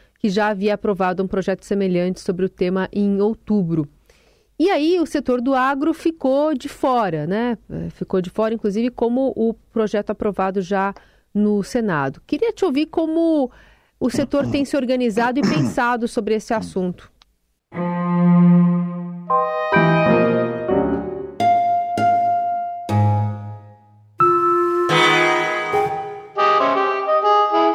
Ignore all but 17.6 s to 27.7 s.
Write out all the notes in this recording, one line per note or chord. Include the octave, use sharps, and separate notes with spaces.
F3
B4 D#5 G5 C6
E3 G4 B5 G6 D7
B2 F3 A#3 C5
D2 F#3 C#4 F#4 G4 D5
F5
F5
G#2
F4 E6
D#3 G#3 B3
G#4 G5
G4 G#4 D#5
C#4 C5 E5
G4
D#5
G#4
E4 G#4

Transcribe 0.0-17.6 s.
que já havia aprovado um projeto semelhante sobre o tema em outubro. E aí o setor do agro ficou de fora, né? É, ficou de fora, inclusive, como o projeto aprovado já no Senado. Queria te ouvir como o setor tem se organizado e pensado sobre esse assunto.